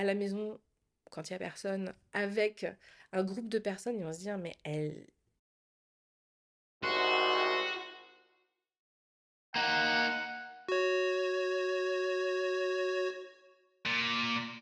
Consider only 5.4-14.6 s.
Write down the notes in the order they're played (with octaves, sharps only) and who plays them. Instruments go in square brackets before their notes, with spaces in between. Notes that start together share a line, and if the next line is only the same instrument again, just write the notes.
[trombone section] C2 G#2 D#3 [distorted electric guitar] F#4 [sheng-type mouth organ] C6
[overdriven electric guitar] A#3 D#4 [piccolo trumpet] F#5
[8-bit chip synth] F#4 C#5
[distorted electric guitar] A#2